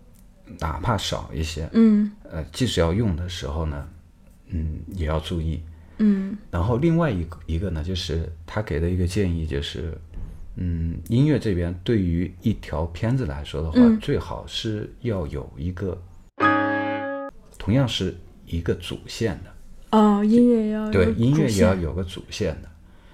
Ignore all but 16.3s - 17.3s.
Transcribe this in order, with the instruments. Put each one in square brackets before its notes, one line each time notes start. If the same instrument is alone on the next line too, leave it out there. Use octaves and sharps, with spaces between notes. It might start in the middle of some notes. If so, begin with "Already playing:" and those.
[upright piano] G#2 D#6 G#6 [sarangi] C#4